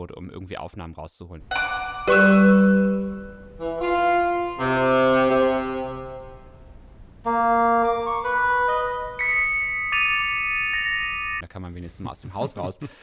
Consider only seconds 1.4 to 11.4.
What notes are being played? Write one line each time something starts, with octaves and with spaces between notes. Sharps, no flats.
F#5 D6
G3 B4 C#6 E6
E3
F4
C3
C3
A#3
D6
C#6
B4
D#5
D#6 B6 C#7
D6 A6 D#7 F7
A#6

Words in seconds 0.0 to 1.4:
wurde, um irgendwie Aufnahmen rauszuholen.